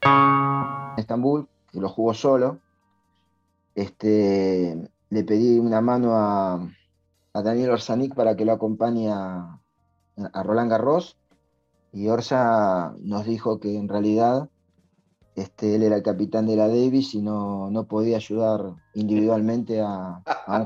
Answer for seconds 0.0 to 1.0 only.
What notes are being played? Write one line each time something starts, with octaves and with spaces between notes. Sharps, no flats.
C#3 C#5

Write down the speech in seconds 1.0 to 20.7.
Estambul, que lo jugó solo, este, le pedí una mano a, a Daniel Orsanic para que lo acompañe a, a Roland Garros, y Orsa nos dijo que en realidad este, él era el capitán de la Davis y no, no podía ayudar individualmente a, a un